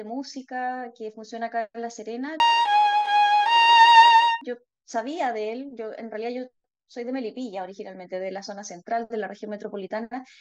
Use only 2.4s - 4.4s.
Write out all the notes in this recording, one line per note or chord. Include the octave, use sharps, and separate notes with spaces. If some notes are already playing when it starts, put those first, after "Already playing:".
Already playing: A#5
G#5
G#5
A#5